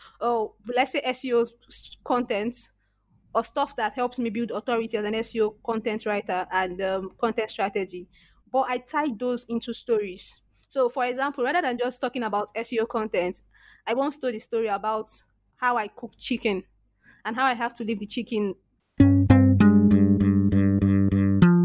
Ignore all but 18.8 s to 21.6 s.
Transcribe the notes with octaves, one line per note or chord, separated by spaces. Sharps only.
G2 C#4
G2 C4
G2 G#3
G2
G2
G2
G2
G2
F3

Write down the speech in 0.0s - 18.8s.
oh let's say SEO content or stuff that helps me build authority as an SEO content writer and um, content strategy. But I tie those into stories. So, for example, rather than just talking about SEO content, I once told a story about how I cook chicken and how I have to leave the chicken